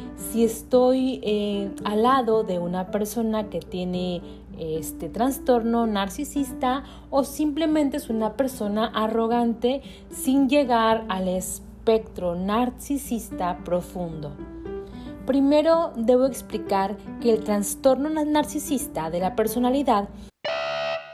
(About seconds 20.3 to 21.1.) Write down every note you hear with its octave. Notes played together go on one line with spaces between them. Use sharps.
D5 E5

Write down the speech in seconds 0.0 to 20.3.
si estoy eh, al lado de una persona que tiene este trastorno narcisista o simplemente es una persona arrogante sin llegar al espectro narcisista profundo. Primero debo explicar que el trastorno narcisista de la personalidad